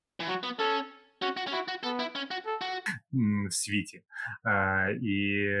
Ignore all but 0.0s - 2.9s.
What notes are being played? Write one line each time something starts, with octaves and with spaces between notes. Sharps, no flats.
E3
F#3 F#4
B3
C#4 A4
C#4 F#4
F#4
C#4
E4 F#4
F#4
B3 A4
E4
C#4
F#4
A4
F#4